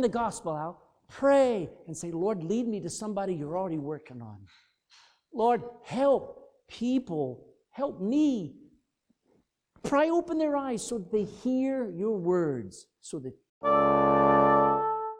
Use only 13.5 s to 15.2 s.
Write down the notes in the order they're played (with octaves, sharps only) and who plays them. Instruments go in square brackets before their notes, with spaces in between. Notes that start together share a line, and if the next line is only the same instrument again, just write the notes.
[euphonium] C#2 [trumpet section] A4 [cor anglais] D5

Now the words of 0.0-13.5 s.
the gospel out, pray and say, Lord, lead me to somebody you're already working on. Lord, help people, help me. Pry open their eyes so they hear your words, so that,